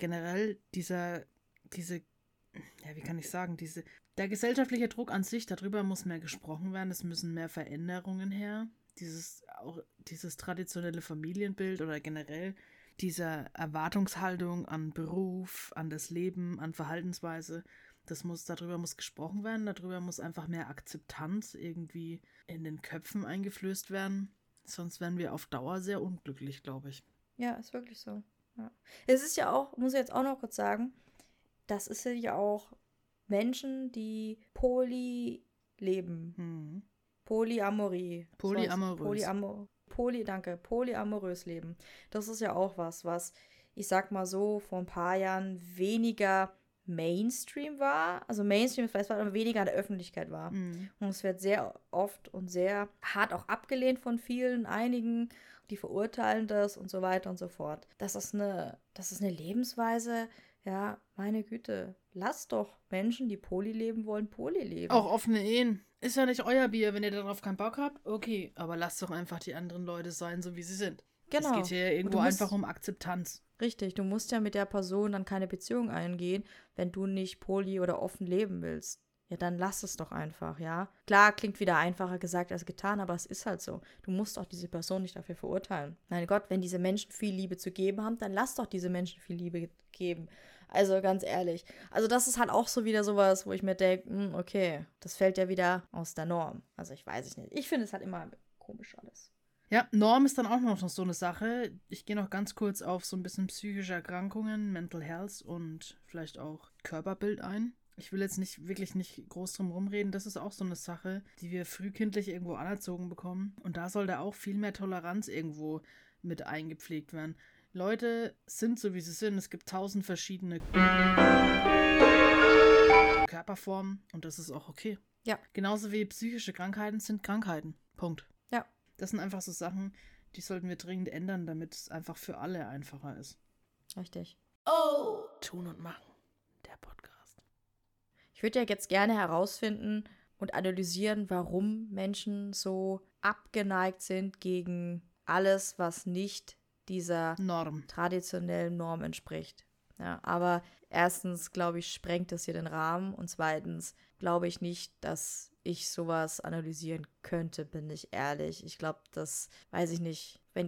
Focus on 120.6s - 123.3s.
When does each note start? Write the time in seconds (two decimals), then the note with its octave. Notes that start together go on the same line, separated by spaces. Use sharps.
120.74 F#3
121.17 G2 C4 E4 G5
121.65 D#4 G4 C#5
122.00 C#4 A4 C5
122.42 A4 F6
122.90 G5 B5 C#7 D7